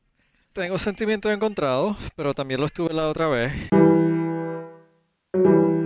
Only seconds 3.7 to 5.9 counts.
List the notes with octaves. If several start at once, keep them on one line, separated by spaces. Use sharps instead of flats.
E3 G3
F#3
E3 G3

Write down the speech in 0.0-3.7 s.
tengo sentimientos encontrados, pero también lo estuve la otra vez.